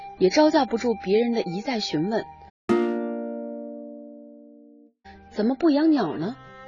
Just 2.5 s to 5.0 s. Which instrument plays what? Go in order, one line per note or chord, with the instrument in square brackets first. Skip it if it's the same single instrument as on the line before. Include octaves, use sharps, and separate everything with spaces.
[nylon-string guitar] A#3 D4 [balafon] F4